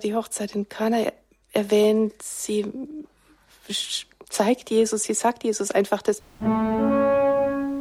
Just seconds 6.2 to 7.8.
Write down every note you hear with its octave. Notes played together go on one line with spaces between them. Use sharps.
A3
C#4